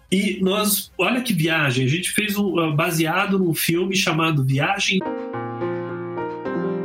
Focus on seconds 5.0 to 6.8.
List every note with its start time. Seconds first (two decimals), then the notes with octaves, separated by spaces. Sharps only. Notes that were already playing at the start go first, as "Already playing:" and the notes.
5.01 D#4
5.05 A#3 C4
5.33 A#2
5.61 F3 F4
5.89 F3
6.16 D#4 A#4
6.45 G3 C4
6.55 F3
6.63 G3